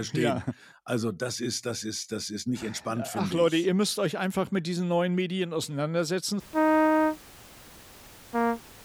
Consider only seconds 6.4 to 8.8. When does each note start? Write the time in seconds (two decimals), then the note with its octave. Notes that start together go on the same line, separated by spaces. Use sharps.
6.55 D#4
8.34 A#3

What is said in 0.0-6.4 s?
stehen. Ja. Also das ist, das ist, das ist nicht entspannt, finde ich. Ach Leute, ihr müsst euch einfach mit diesen neuen Medien auseinandersetzen.